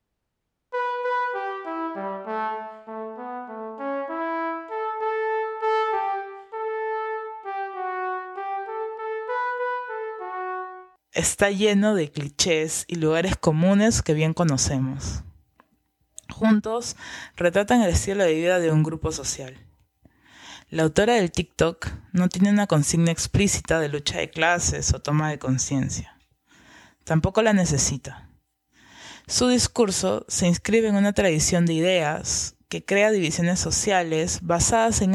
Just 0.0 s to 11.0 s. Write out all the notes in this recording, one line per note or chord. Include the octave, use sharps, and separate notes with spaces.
B4
B4
G4
E4
G3
A3
A3
B3
A3
C#4
E4
A4
A4
A4
G4
A4
G4
F#4
G4
A4
A4
B4
B4
A4
F#4